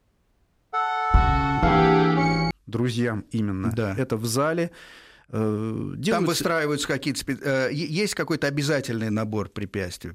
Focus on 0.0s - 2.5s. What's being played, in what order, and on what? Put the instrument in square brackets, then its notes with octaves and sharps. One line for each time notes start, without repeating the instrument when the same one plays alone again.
[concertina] A4 F#5
[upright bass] C#3 [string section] F#4
[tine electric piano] E3 F5 [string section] A#3 G4 G#4 [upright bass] D4
[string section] G#1 C#7 [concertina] C#4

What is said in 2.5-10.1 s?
друзьям именно. Да. Это в зале. Э, делаются... Там выстраиваются какие-то... Э, есть какой-то обязательный набор препятствий?